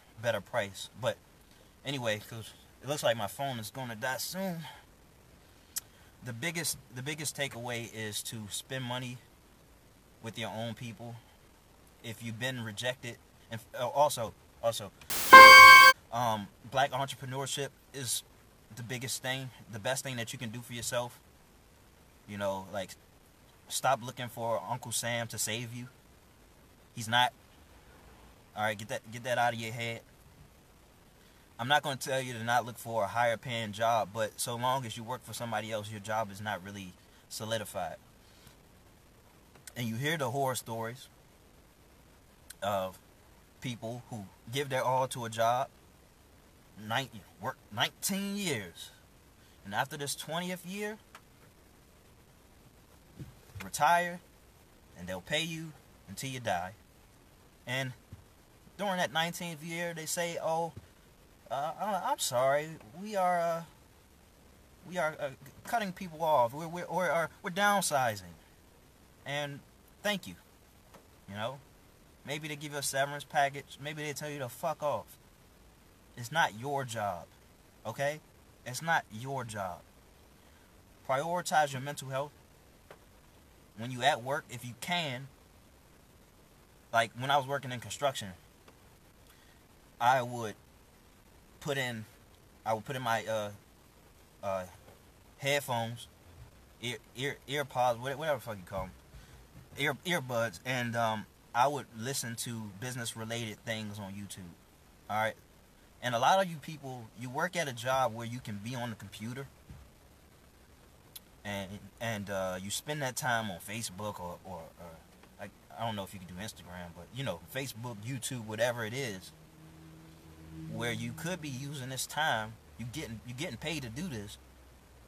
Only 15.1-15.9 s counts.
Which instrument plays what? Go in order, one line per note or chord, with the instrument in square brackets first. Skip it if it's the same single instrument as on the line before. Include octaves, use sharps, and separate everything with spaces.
[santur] C5 [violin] C#6 G6